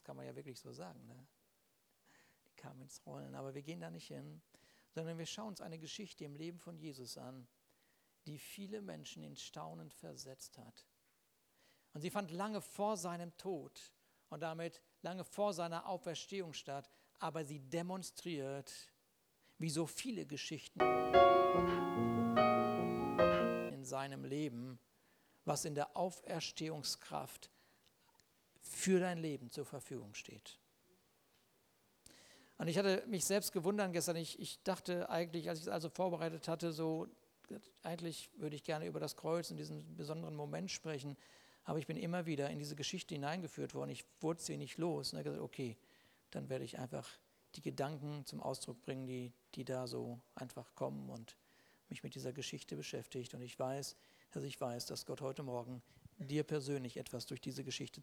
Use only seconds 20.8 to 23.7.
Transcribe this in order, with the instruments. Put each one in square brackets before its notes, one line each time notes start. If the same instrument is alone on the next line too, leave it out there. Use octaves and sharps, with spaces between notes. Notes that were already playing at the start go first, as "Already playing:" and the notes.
Already playing: [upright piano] D#3 C4 F#4 [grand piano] D#5 F#5
[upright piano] D#3
[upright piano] F#4 [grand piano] C#5 F5
[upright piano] F#4
F3
C#4
A#2
A#2
[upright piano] G#3 [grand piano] D#5 F#5
[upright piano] G#3
F3
C#4
[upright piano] F3 [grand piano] C5 D#5
[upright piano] A#3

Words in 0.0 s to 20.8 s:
kann man ja wirklich so sagen. Ne? Die kam ins Rollen. Aber wir gehen da nicht hin, sondern wir schauen uns eine Geschichte im Leben von Jesus an, die viele Menschen in Staunen versetzt hat. Und sie fand lange vor seinem Tod und damit lange vor seiner Auferstehung statt, aber sie demonstriert, wie so viele Geschichten